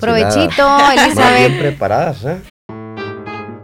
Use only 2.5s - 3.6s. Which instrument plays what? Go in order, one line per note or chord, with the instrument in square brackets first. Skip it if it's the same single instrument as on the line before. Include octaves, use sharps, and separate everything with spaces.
[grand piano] A2
[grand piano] G#2 [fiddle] G4
[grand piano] A2
G#2
[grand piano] A2 [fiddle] G#4
[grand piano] G#2
A#2